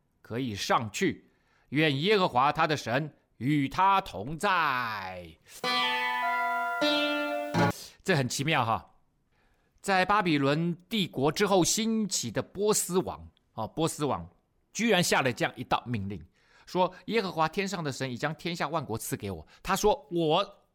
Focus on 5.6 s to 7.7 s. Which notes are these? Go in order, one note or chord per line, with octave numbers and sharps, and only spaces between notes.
B3 D6
A5
F5
D4
E2 A2 C#3